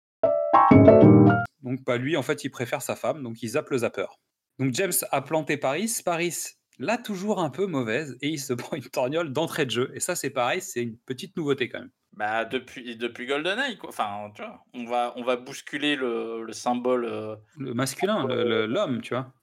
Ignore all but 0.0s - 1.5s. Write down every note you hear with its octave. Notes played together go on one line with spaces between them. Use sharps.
D5 E5
G5 G#5 A#5 C6 C#6 E6
G#1 F#2 A2 C#3 G#4 C#7
A3 F#4 A4 C5 D5 E5
G2 A#2 D#3 G3
F5 F6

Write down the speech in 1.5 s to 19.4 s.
Donc pas lui, en fait, il préfère sa femme, donc il zappe le zapper. Donc James a planté Paris. Paris l'a toujours un peu mauvaise et il se prend une torgnole d'entrée de jeu. Et ça, c'est pareil, c'est une petite nouveauté quand même. Bah depuis depuis GoldenEye quoi. Enfin tu vois, on va on va bousculer le, le symbole. Euh, le masculin, l'homme, tu vois.